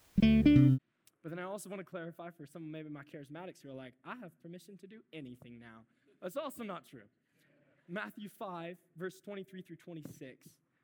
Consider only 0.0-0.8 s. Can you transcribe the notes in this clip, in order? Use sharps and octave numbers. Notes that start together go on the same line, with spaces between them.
G3
D2 A3
D4
C3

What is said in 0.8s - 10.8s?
But then I also want to clarify for some maybe my charismatics who are like, I have permission to do anything now. That's also not true. Matthew 5, verse 23 through 26,